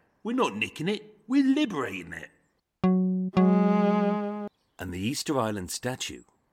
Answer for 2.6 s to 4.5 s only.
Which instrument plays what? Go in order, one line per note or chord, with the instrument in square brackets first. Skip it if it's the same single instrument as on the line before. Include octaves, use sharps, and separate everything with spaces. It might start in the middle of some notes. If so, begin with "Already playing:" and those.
[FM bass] F#3
[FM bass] F#3 [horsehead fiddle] G#3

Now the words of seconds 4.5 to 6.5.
and the Easter Island statue.